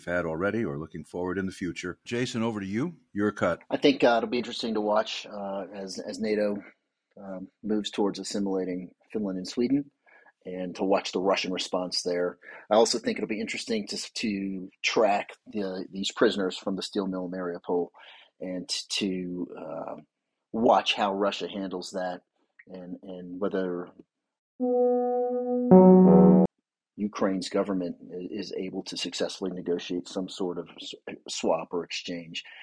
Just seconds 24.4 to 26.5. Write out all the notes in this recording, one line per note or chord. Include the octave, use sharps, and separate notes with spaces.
B3
F#3
E2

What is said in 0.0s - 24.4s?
had already or looking forward in the future. Jason, over to you. Your cut. I think uh, it'll be interesting to watch uh, as, as NATO um, moves towards assimilating Finland and Sweden and to watch the Russian response there. I also think it'll be interesting to, to track the, these prisoners from the steel mill in Mariupol and to uh, watch how Russia handles that and, and whether